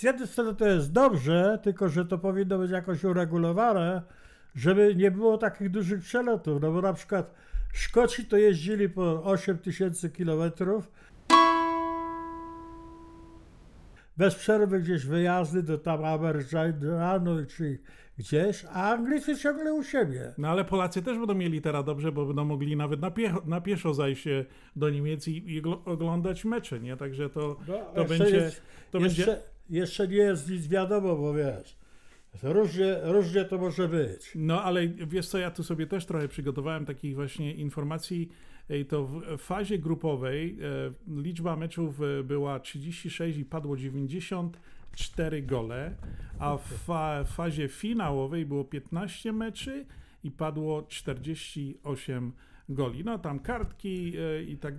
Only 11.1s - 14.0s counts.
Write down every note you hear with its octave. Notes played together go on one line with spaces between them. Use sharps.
E4 C#6